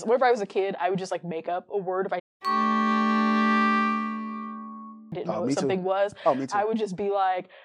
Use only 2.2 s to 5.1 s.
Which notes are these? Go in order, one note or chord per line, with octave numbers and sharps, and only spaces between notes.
A3 D4 G4 C#6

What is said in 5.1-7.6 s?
didn't Oh, know what too. something was. Oh, me too. I would just be like,